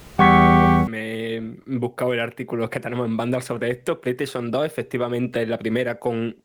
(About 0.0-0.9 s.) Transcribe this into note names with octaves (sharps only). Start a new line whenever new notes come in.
E2 G3 G4 F#5 C#6 B6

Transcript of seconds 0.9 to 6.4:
me he buscado el artículo que tenemos en Vandal sobre esto. PlayStation 2 efectivamente es la primera con